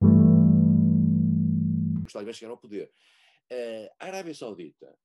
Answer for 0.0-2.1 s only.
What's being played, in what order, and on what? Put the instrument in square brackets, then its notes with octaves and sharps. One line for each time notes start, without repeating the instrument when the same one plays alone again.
[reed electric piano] G2 E3 G3 A3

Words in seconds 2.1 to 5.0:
que os talibãs chegaram ao poder. Uh, a Arábia Saudita